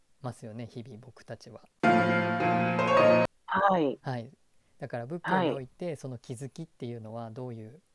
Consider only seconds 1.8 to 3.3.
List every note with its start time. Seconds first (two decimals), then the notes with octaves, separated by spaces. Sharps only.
1.83 A2 F3 F5
2.40 A#2 F3
2.79 C5
2.87 C#5
2.96 A#2 F3 D#5